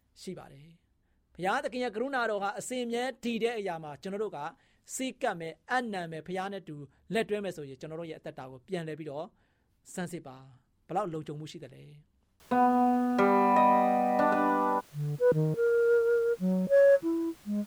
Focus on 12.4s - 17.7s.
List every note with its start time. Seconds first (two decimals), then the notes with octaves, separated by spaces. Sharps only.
12.51 B3
13.18 G3
13.56 D#5
14.19 D4
14.32 B4
14.94 D3
15.20 B4
15.34 D#3
15.56 A#4
16.40 F#3
16.69 C#5
17.03 E4
17.46 G#3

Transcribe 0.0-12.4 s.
ရှိပါတယ်ဘုရားသခင်ရဲ့ကရုဏာတော်ကအစင်မြဲတည်တဲ့အရာမှာကျွန်တော်တို့ကစိတ်ကပ်မယ်အနံမယ်ဘုရားနဲ့တူလက်တွဲမယ်ဆိုရင်ကျွန်တော်တို့ရဲ့အသက်တာကိုပြန်လဲပြီးတော့စမ်းစစ်ပါဘလောက်လုံခြုံမှုရှိတယ်လဲ